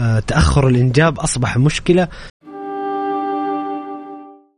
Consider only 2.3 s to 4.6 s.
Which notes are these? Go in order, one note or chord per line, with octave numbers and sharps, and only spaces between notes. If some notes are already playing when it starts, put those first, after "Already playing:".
D4 G4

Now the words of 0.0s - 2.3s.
تأخر الإنجاب أصبح مشكلة